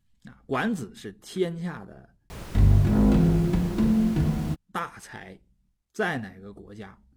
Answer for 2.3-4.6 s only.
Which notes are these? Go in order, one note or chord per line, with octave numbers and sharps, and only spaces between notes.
G1 D2
G#1 A#2
E3 F4
F3
F3 A3
E2 D#3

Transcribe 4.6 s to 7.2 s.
大才，在哪个国家？